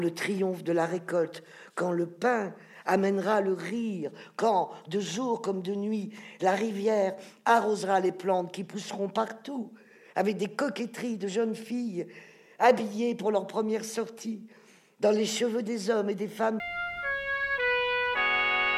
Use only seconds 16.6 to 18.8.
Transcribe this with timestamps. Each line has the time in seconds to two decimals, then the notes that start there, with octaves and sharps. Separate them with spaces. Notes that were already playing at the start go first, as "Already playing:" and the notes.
Already playing: F5
17.04 C#5
17.59 B4
18.14 G#3 B3 F#4 C#5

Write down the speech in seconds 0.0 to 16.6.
le triomphe de la récolte, quand le pain amènera le rire, quand, de jour comme de nuit, la rivière arrosera les plantes qui pousseront partout, avec des coquetteries de jeunes filles, habillées pour leur première sortie, dans les cheveux des hommes et des femmes